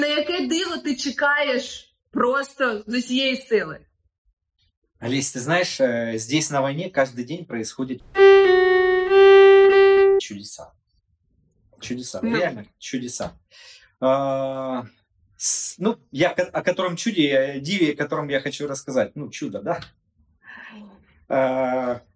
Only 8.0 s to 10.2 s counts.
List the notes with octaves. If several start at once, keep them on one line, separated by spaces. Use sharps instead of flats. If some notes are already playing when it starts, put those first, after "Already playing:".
G4
F#4
G4
G4